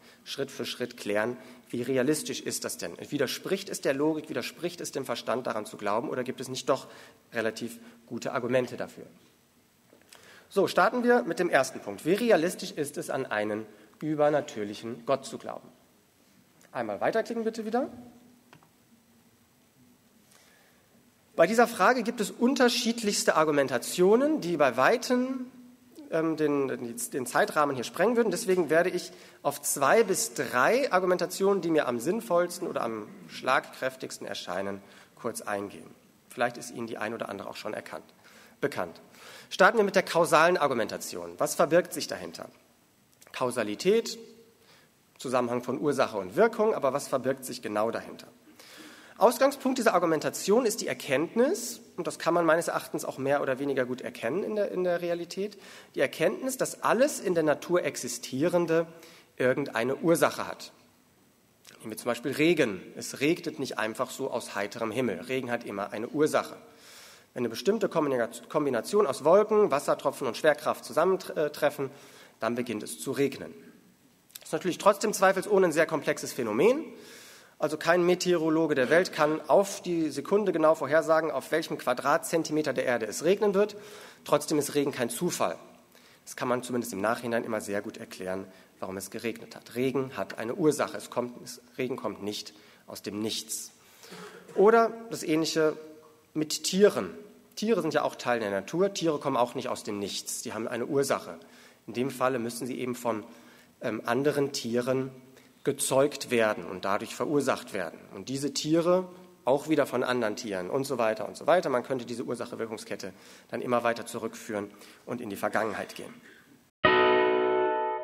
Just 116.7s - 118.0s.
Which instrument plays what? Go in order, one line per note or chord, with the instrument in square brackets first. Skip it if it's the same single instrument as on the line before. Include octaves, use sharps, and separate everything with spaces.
[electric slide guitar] D#4 F#4 [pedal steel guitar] A4 B4 D#5